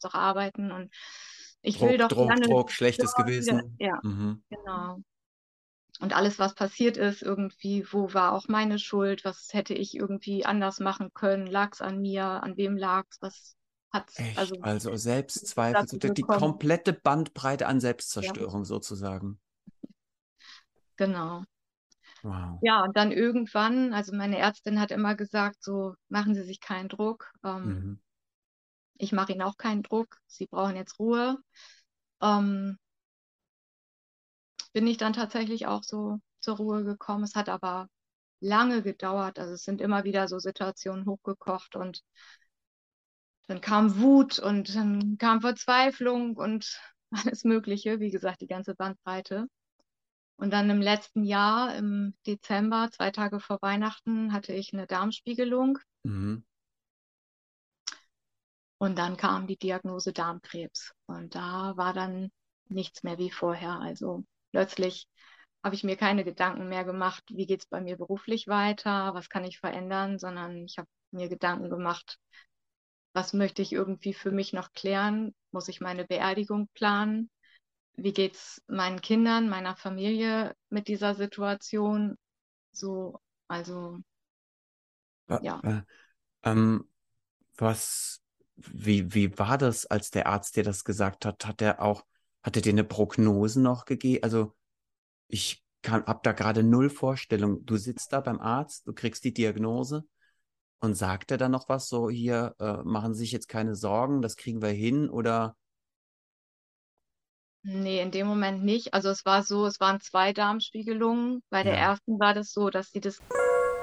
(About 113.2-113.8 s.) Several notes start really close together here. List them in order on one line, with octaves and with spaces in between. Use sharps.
B4 C#5 F5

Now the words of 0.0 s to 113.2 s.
doch arbeiten und ich will Druck, doch Druck, gerne Druck, schlechtes ja, Gewissen. ja, Mhm. genau. Und alles, was passiert ist, irgendwie, wo war auch meine Schuld? Was hätte ich irgendwie anders machen können? Lag's an mir? An wem lag's? Was hat's, Echt. also, Also Selbstzweifel, die, komplette Bandbreite an Ja, Selbstzerstörung sozusagen. Genau. Wow. Ja, und dann irgendwann, also meine Ärztin hat immer gesagt, so machen Sie sich keinen Druck. Ähm, Mhm. ich mache Ihnen auch keinen Druck. Sie brauchen jetzt Ruhe. Ähm, bin ich dann tatsächlich auch so zur Ruhe gekommen. Es hat aber lange gedauert. Also es sind immer wieder so Situationen hochgekocht und dann kam Wut und dann kam Verzweiflung und alles Mögliche. Wie gesagt, die ganze Bandbreite. Und dann im letzten Jahr, im Dezember, zwei Tage vor Weihnachten, hatte ich eine Darmspiegelung. Mhm. Und dann kam die Diagnose Darmkrebs. Und da war dann nichts mehr wie vorher. Also plötzlich habe ich mir keine Gedanken mehr gemacht, wie geht's bei mir beruflich weiter, was kann ich verändern, sondern ich habe mir Gedanken gemacht, was möchte ich irgendwie für mich noch klären? Muss ich meine Beerdigung planen? Wie geht's meinen Kindern, meiner Familie mit dieser Situation? So, also, ja. Äh, ähm, was, wie, wie war das, als der Arzt dir das gesagt hat? Hat er auch, hat er dir eine Prognose noch gegeben? Also, ich kann, hab da gerade null Vorstellung. Du sitzt da beim Arzt, du kriegst die Diagnose und sagt er dann noch was so hier, äh, machen Sie sich jetzt keine Sorgen, das kriegen wir hin oder? Nee, in dem Moment nicht. Also es war so, es waren zwei Darmspiegelungen. Bei der Ja, ersten war das so, dass sie das